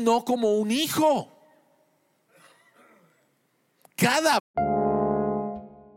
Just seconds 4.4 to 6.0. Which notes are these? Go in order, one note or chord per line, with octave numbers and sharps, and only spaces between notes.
D2 G#3 F5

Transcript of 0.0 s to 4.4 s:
no como un hijo. Cada